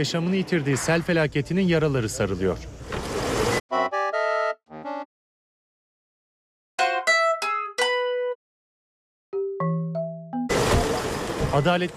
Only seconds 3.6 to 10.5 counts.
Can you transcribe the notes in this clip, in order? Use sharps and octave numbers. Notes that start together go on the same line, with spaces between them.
F#2 C4 F#4 E5 B5
G4 D5 G#5
A4 D#5 E5 F6
D#2
C#4 D4
F4 F#4 C5 F#6
E5
G#4 E6
B4 B5
G4
E3
E5
B3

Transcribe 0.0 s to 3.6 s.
yaşamını yitirdiği sel felaketinin yaraları sarılıyor.